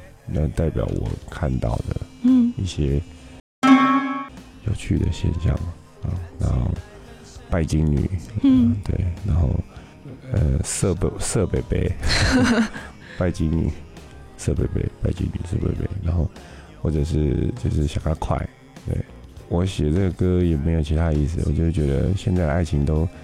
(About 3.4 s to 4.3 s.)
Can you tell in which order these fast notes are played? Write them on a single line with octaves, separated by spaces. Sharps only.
C4 C#4 C#5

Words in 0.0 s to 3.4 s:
那代表我看到的，嗯，一些